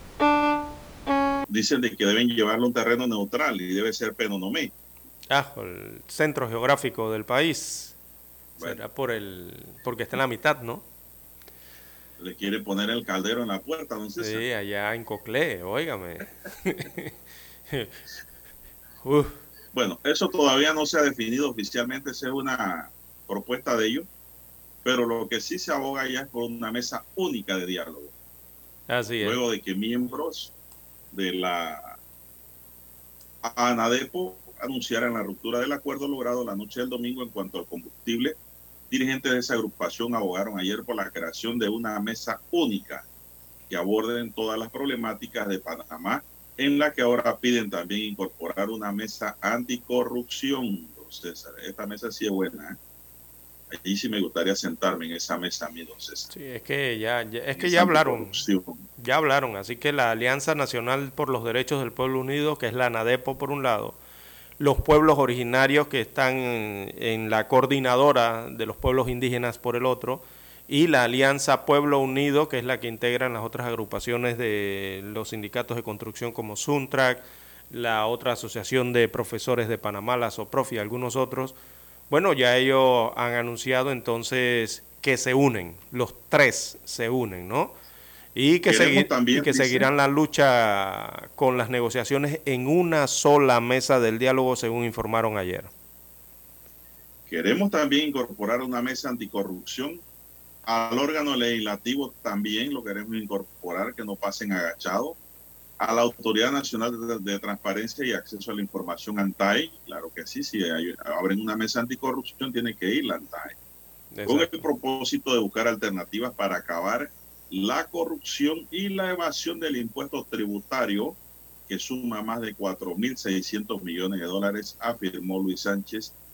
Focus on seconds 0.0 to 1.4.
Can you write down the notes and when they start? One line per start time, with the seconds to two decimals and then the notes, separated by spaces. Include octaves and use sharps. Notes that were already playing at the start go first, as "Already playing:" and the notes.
0.19 D4
1.07 C#4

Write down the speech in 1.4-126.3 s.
dicen de que deben llevarlo a un terreno neutral y debe ser Penonomé. Ah, el centro geográfico del país. Bueno. Será por el, porque está en la mitad, ¿no? Le quiere poner el caldero en la puerta, don César. Sí, allá en Coclé, óigame. Uf, Bueno, eso todavía no se ha definido oficialmente, esa es una propuesta de ellos, pero lo que sí se aboga ya es por una mesa única de diálogo. así es. luego de que miembros de la ANADEPO anunciaran la ruptura del acuerdo logrado la noche del domingo en cuanto al combustible. Dirigentes de esa agrupación abogaron ayer por la creación de una mesa única que aborden todas las problemáticas de Panamá, en la que ahora piden también incorporar una mesa anticorrupción. don César, esta mesa sí es buena. ¿eh? Allí sí me gustaría sentarme en esa mesa, mí, don César. Sí, es que ya, ya- es que ya hablaron, ya hablaron, así que la Alianza Nacional por los Derechos del Pueblo Unido, que es la ANADEPO por un lado, los pueblos originarios que están en, la coordinadora de los pueblos indígenas por el otro, y la Alianza Pueblo Unido, que es la que integran las otras agrupaciones de los sindicatos de construcción como Suntrack, la otra asociación de profesores de Panamá, la SOPROF y algunos otros. Bueno, ya ellos han anunciado entonces que se unen, los tres se unen, ¿no? Y que, también, y seguirán la lucha con las negociaciones en una sola mesa del diálogo, según informaron ayer. Queremos también incorporar una mesa anticorrupción. Al órgano legislativo también lo queremos incorporar, que no pasen agachados. A la Autoridad Nacional de, de Transparencia y Acceso a la Información, ANTAI, claro que sí, si hay- abren una mesa anticorrupción, tiene que ir la ANTAI. Con el propósito de buscar alternativas para acabar la corrupción y la evasión del impuesto tributario, que suma más de 4.600 millones de dólares, afirmó Luis Sánchez,